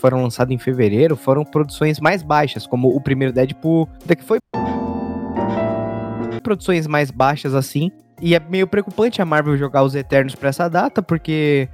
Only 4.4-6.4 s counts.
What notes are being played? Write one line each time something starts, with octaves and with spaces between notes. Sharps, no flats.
F1 E2 C3 G3 A#3 A5
A#1 A2 G3 A#3 D4 A#5
E5
A#2 A3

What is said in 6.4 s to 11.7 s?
produções mais baixas assim, e é meio preocupante a Marvel jogar os Eternos pra essa data, porque